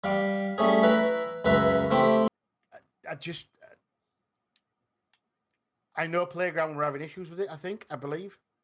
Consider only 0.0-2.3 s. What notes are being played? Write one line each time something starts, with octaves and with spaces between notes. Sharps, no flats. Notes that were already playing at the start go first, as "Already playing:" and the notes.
G3 F5 D6
G3 A3 C#4 G#4
E4 B4 A#5
C#2 F#2 B4 E5 A#5
A3 C4 E4 G4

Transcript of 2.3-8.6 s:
i, I just i know playground were having issues with it i think i believe